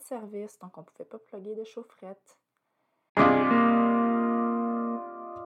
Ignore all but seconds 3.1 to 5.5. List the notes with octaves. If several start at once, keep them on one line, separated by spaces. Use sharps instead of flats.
G2 C3 F4 G#4 D5 D#5
A#3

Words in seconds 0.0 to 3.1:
service, donc on ne pouvait pas plugger de chaufferette.